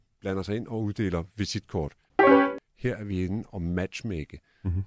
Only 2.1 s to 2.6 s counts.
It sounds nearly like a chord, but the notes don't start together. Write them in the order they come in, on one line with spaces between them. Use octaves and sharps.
G4 C#5 C#4 B4